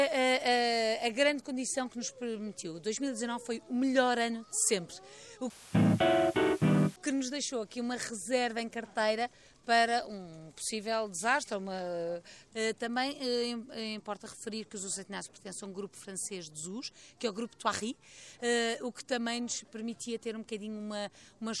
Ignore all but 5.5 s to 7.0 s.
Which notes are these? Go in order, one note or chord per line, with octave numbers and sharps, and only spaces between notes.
A2 E3 G3 A#3 C4 D#4
E4 F4 C#5 E5 F#5
D#4 E4 F#4 G4 A4
D#3 G3 B3 D4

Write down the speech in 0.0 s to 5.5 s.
a, a, a grande condição que nos permitiu. 2019 foi o melhor ano de sempre, o